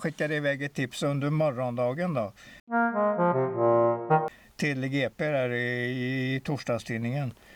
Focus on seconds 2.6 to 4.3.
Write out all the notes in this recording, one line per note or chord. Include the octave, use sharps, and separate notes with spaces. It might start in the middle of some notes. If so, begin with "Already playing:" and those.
A#3
G#3
F3
C3
A#2
D#3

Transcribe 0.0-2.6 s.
skickar iväg ett tips under morgondagen då,